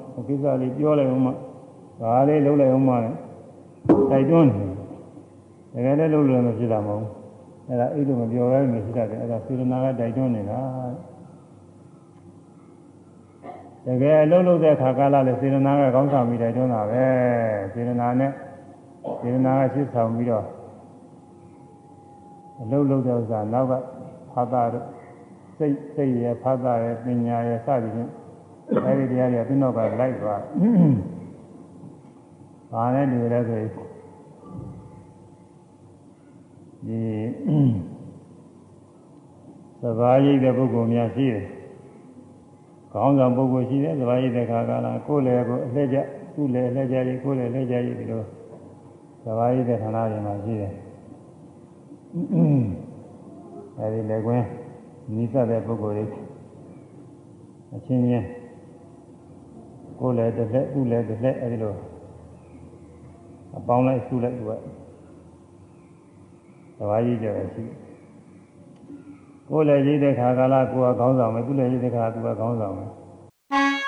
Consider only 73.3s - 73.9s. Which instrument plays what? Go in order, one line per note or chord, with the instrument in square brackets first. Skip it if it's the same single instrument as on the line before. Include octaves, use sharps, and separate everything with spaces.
[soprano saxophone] C#4 [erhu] C#5